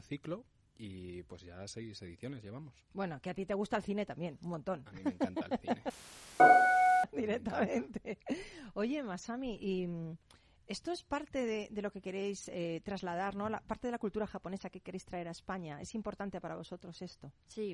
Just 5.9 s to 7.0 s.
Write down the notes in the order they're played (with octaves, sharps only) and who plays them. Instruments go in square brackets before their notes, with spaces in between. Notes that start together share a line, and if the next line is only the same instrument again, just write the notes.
[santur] F#5